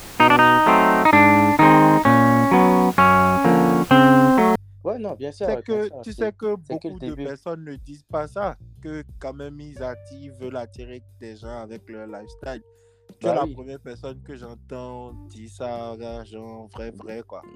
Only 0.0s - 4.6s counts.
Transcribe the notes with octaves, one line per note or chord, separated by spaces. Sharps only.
B2 D#4
D4
D#4
F#3 A3 C4
D#4
G#2 D4
D#3 G#3 C4 D#4
A#2 C#4
F#3 B3
F#2 C#4
D3 F3 A#3
C#3 C4
F#3 A3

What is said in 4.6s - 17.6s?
Ouais, non, bien sûr. C'est que, tu sais que c'est que beaucoup de personnes ne disent pas ça, que quand même ils veulent attirer des gens avec leur lifestyle. Tu Bah es la première personne que j'entends dire ça, genre vrai, vrai, quoi.